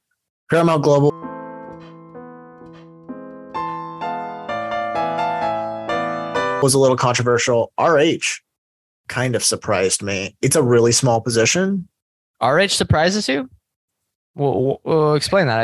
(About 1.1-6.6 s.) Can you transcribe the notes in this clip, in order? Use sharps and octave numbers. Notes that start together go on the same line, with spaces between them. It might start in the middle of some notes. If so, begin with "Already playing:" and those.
Already playing: E3 C6
A3 C4
E3
B3
E3
G#3 C4
E3 A5 C6
G#3 B3 F5 A5
A2 D5 F5
D5 F5
E3 B3 E5 G#5
F5 A5
A2 E5 G#5
E3 B3 D5 F5
C3 B4 D5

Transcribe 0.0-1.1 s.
Paramount Global